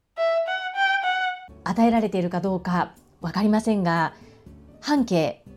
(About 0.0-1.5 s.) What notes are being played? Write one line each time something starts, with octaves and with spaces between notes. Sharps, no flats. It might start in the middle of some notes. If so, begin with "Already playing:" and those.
E5
F#5
G5
F#5